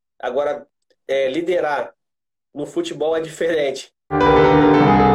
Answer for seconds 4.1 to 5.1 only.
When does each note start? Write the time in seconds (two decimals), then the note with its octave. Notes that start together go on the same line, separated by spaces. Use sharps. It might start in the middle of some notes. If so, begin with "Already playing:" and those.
Already playing: D#2 D3 G4
4.21 B4
4.26 D#2 A#4
4.36 A4
4.44 A#4
4.53 D3
4.61 A#4
4.74 A4
4.80 C2
4.88 G#4
5.00 A4